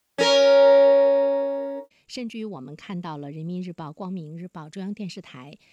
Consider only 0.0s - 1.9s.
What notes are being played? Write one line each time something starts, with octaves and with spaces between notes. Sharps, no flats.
C#4 A#4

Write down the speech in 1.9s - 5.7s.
甚至于我们看到了人民日报、光明日报、中央电视台